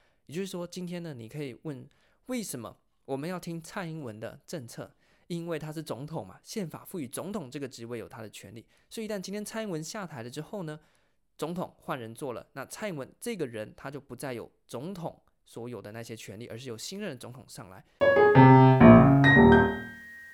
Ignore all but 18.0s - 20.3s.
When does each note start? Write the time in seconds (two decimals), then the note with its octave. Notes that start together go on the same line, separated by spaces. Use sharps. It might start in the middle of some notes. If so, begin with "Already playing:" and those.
18.01 C#5
18.16 G#4
18.35 C3
18.80 A#1
18.96 C#3
19.24 A#6
19.36 D#1
19.52 G6